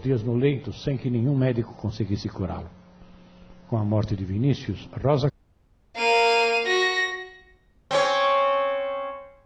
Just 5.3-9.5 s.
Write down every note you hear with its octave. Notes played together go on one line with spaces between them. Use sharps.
A#3 F5 D#7
F#4 A#6
C4 C#4 C#5